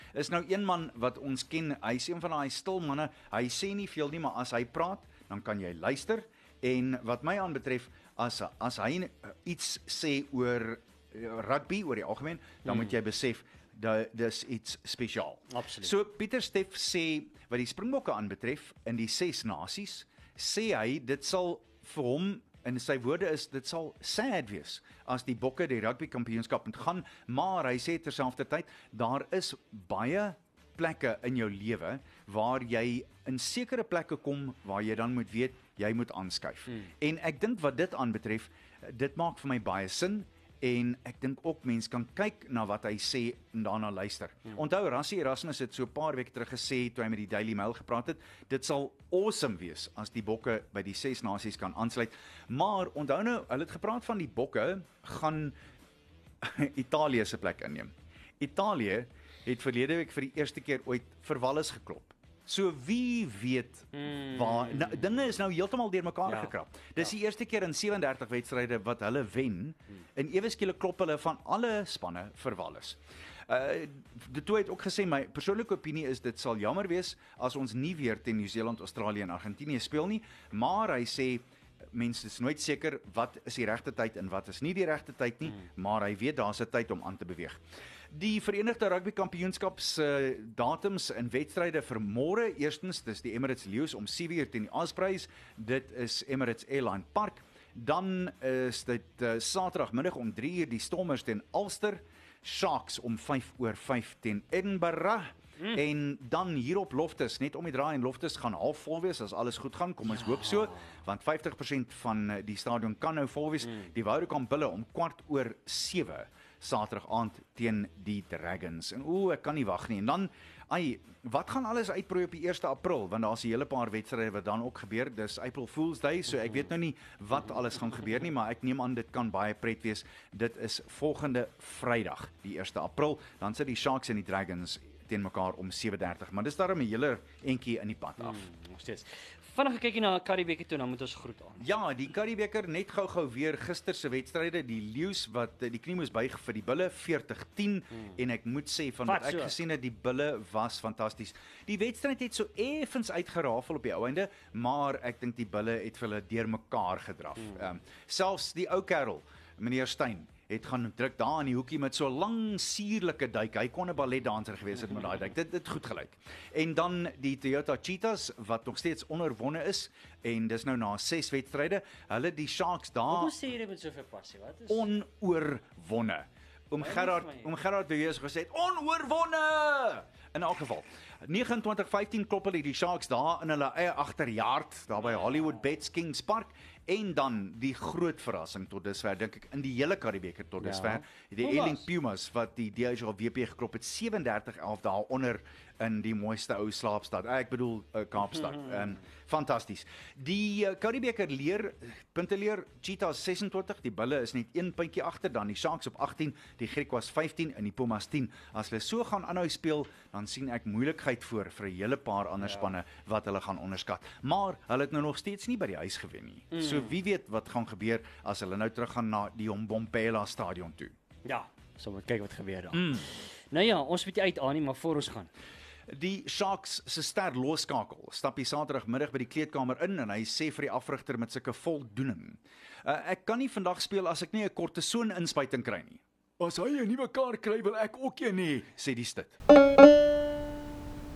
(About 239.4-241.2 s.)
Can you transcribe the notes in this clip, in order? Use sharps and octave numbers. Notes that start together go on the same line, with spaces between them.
D4
C#4
C#4
D4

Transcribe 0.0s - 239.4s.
is nou een man wat ons ken. Hy's een van daai stil manne. Hy sê nie veel nie, maar as hy praat, dan kan jy luister. En wat my aanbetref, as as hy uh, iets sê oor uh, rugby oor die algemeen, dan hmm. moet jy besef dis iets spesiaal. Absoluut. So Pieter Steff sê wat die Springbokke aanbetref in die ses nasies, sê hy dit sal vir hom en sy woorde is dit sal sad wees as die Bokke die rugby kampioenskap moet gaan, maar hy sê terselfdertyd daar is baie plekke in jou lewe waar jy in sekere plekke kom waar jy dan moet weet jy moet aanskuif. Hmm. En ek dink wat dit aanbetref, dit maak vir my baie sin en ek dink ook mense kan kyk na wat hy sê en daarna luister. Hmm. Onthou Rassie Erasmus het so 'n paar weke terug gesê toe hy met die Daily Mail gepraat het, dit sal awesome wees as die bokke by die ses nasies kan aansluit. Maar onthou nou, hulle het gepraat van die bokke gaan Italië se plek inneem. Italië het verlede week vir die eerste keer ooit vir Wallis geklop. So wie weet Hmm. waar nou, dinge is nou heeltemal deurmekaar Ja. gekrap. Dis ja. die eerste keer in 37 wedstryde wat hulle wen en ewe skielik klop hulle van alle spanne vir Wallis. Uh De Toey het ook gesê my persoonlike opinie is dit sal jammer wees as ons nie weer teen Nieu-Seeland, Australië en Argentinië speel nie, maar hy sê mense is nooit seker wat is die regte tyd en wat is nie die regte tyd nie, hmm. maar hy weet daar's 'n tyd om aan te beweeg. Die Verenigde Rugby Kampioenskap se datums en wedstryde vir môre, eerstens dis die Emirates Lions om 7uur teen die Ospreys, dit is Emirates Airline Park. Dan is dit uh, Saterdagmiddag om 3uur die Stormers teen Ulster, Sharks om 5 oor 5 teen Edinburgh. Mm. En dan hier op Loftus, net om die draai en Loftus gaan half vol wees as alles goed gaan. Kom ons ja. hoop so, want 50% van eh, die stadion kan nou vol wees. Mm. Die Woudekamp Bulle om kwart oor 7 Saterdag aand teen die Dragons. En ooh, ek kan nie wag nie. En dan ai, wat gaan alles uitbroei op die 1 April want daar's 'n hele paar wedstryde wat dan ook gebeur. Dis April Fools Day, so ek weet nou nie wat alles gaan gebeur nie, maar ek neem aan dit kan baie pret wees. Dit is volgende Vrydag, die 1 April. Dan sit die Sharks en die Dragons teen mekaar om 7:30, maar dis darem 'n hele entjie in die pad af. Hmm, nog steeds. Vinnig kyk na Karibeker toe, dan moet ons groet aan. Ja, die Currybeker net gou-gou weer gister se wedstryde, die Lions wat eh, die knie moes buig vir die Bulle 40-10 hmm. en ek moet sê van wat Wat ek so? gesien het, die Bulle was fantasties. Die wedstryd het so effens uitgerafel op die ou einde, maar ek dink die Bulle het vir hulle deurmekaar gedraf. Ehm Hmm. um, selfs die ou kerel, meneer Steyn het gaan druk daar in die hoekie met so lang suurlike duik. Hy kon 'n balletdanser gewees het met daai duik. Dit het goed gelyk. En dan die Toyota Cheetahs wat nog steeds onderwonne is en dis nou na 6 wedstryde. Hulle die Sharks daar Hoekom sê jy dit met soveel passie? Wat is onoorwonne. Baie Gerard, oom Gerard het weer gesê onoorwonne. In elk geval, 29-15 klop hulle die Sharks daar in hulle eie agterjaard daar by Hollywood Bets Kings Park en dan die groot verrassing tot dusver dink ek in die hele Karibeker tot Ja. dusver, die Pumas. Eling Pumas wat die DHWP geklop het 37-11 daar onder in die mooiste ou slaapstad. Ek bedoel uh, Kaapstad. Ehm um, fantasties. Die uh, Karibeker leer punte leer Cheetahs 26, die Bulle is net 1 puntjie agter, dan die Sharks op 18, die Griquas 15 en die Pumas 10. As hulle so gaan aanhou speel, dan sien ek moeilikheid voor vir 'n hele paar ander ja. spanne wat hulle gaan onderskat. Maar hulle het nou nog steeds nie by die huis gewen nie. Mm. So wie weet wat gaan gebeur as hulle nou teruggaan na die Mbombela stadion toe. Ja, so moet kyk wat gebeur daar. Mm. Nou ja, ons moet nie uit aan nie, maar voor ons gaan. Die Sharks se ster loskakel stap die Saterdagmiddag by die kleedkamer in en hy sê vir die afrigter met sulke voldoening: uh, "Ek kan nie vandag speel as ek nie 'n kortison inspuiting kry nie." "As hy 'n nuwe kar kry, wil ek ook een hê," sê die stit.